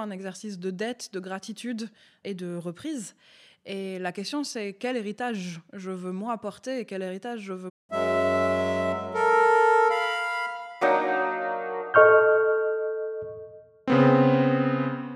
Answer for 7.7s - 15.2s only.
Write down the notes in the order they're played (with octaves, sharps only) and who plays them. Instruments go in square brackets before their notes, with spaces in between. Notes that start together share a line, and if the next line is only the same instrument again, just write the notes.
[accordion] F#2 F#3 G#3 E5
A4 A#4
F5 B5
[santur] F#3 A#3 D4 D#4
[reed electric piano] A4 D#5 C#6 F6 G6
[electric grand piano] C#3 B3 C4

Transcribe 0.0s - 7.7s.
un exercice de dette, de gratitude et de reprise. Et la question, c'est quel héritage je veux moi apporter et quel héritage je veux